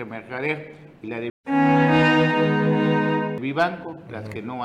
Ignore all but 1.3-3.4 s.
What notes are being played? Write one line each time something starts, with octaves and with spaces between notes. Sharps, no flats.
D#3 B3 C#4
D#4
D#3 G#3 B3 D#4
D#4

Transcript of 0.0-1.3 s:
Mercader y la de